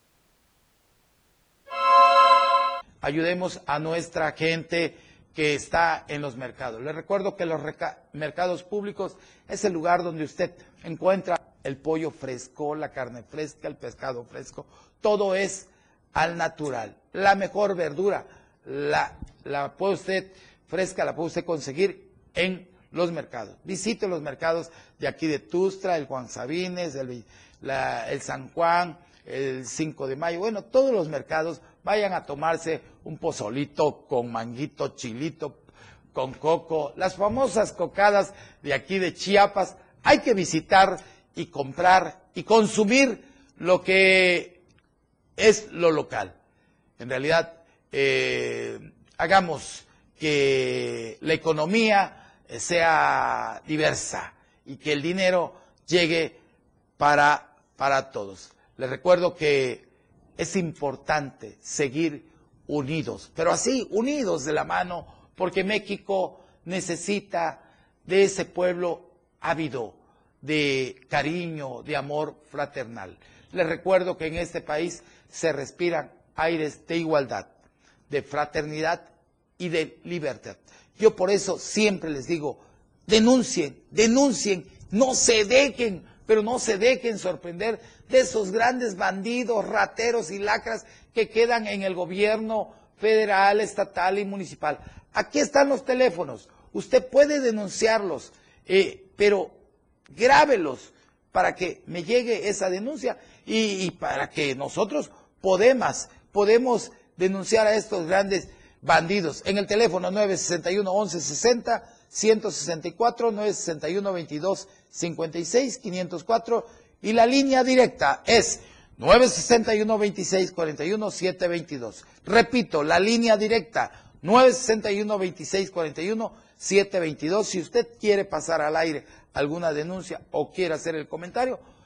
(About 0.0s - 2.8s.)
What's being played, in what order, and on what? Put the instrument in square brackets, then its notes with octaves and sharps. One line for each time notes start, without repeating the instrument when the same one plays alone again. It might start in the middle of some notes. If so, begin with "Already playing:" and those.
[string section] C#5 F5 C6 E6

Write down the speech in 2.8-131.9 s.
ayudemos a nuestra gente que está en los mercados. Les recuerdo que los mercados públicos es el lugar donde usted encuentra el pollo fresco, la carne fresca, el pescado fresco, todo es al natural. La mejor verdura la, la puede usted fresca, la puede usted conseguir en los mercados. Visite los mercados de aquí de Tustra, el Juan Sabines, el, el San Juan, el 5 de mayo, bueno, todos los mercados vayan a tomarse un pozolito con manguito, chilito, con coco, las famosas cocadas de aquí de Chiapas. Hay que visitar y comprar y consumir lo que es lo local. En realidad, eh, hagamos que la economía sea diversa y que el dinero llegue para, para todos. Les recuerdo que es importante seguir unidos, pero así, unidos de la mano, porque México necesita de ese pueblo ávido de cariño, de amor fraternal. Les recuerdo que en este país se respiran aires de igualdad, de fraternidad y de libertad. Yo por eso siempre les digo, denuncien, denuncien, no se dejen, pero no se dejen sorprender de esos grandes bandidos, rateros y lacras que quedan en el gobierno federal, estatal y municipal. Aquí están los teléfonos. Usted puede denunciarlos, eh, pero grábelos para que me llegue esa denuncia y, para que nosotros podemos, podemos denunciar a estos grandes bandidos. En el teléfono 961 1160 164 961 22 56 504 y la línea directa es 961 26 41 722. Repito, la línea directa 961 26 41 722. Si usted quiere pasar al aire alguna denuncia o quiere hacer el comentario,